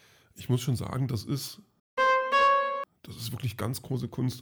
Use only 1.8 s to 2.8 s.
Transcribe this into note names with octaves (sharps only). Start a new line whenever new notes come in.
C5
C#5